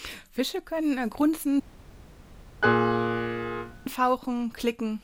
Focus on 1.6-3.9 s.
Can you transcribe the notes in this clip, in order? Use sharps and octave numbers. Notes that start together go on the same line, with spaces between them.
A#2 G#4 F#6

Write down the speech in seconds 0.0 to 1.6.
Fische können äh, grunzen,